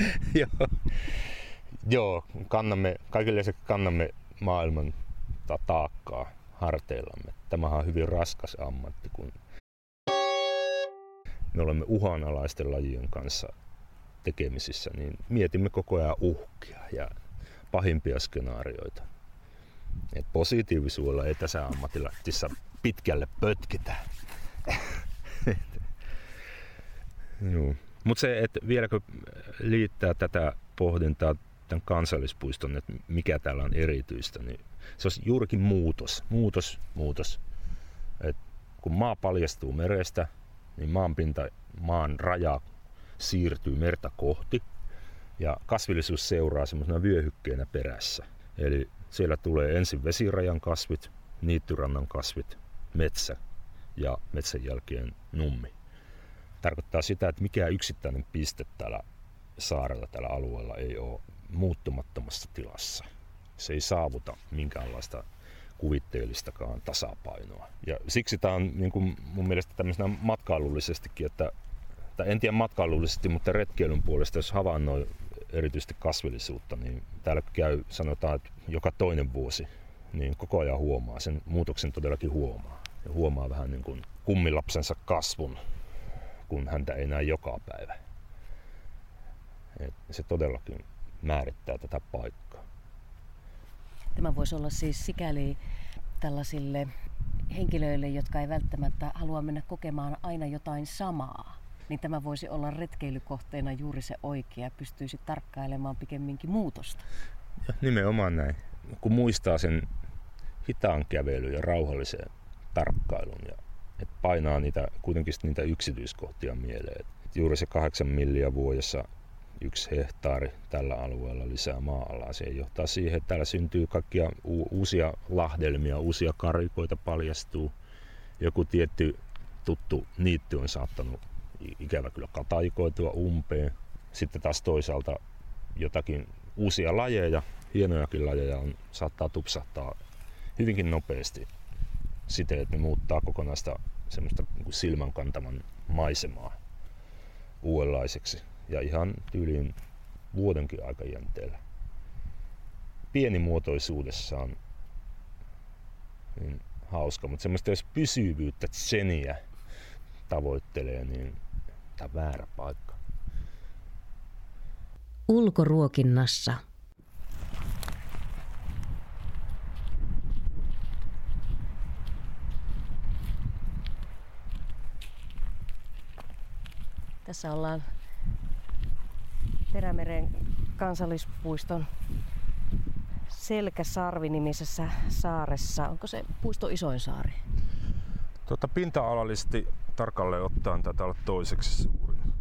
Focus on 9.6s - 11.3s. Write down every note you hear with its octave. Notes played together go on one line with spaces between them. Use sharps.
G4 C#5